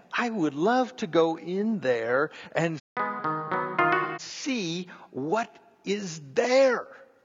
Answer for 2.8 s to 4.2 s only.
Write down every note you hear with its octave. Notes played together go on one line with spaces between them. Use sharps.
G#3 B3
D#3
F#3 B3
D#3 F4
F#4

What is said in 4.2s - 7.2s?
see what is there